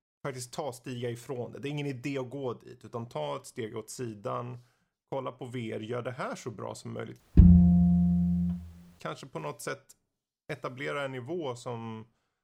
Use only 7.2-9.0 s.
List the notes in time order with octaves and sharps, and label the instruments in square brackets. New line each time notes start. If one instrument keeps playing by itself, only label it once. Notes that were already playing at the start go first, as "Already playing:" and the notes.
[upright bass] E2 F3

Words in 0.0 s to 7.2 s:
faktiskt ta stiga ifrån det. Det är ingen idé att gå dit, utan ta ett steg åt sidan. Kolla på VR, gör det här så bra som möjligt.